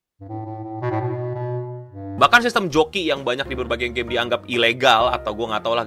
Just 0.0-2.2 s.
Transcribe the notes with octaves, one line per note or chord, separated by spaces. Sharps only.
G2
A2
A2
A2
B2
A2
B2
B2
G2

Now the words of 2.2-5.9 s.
Bahkan sistem joki yang banyak di berbagai game dianggap ilegal atau gue nggak tahu lah